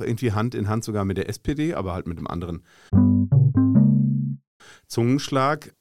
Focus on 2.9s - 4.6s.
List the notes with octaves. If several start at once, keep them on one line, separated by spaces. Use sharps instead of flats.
G2 G3 B3
A#2 C#3
G#2 C4
C#3 G#3 A#3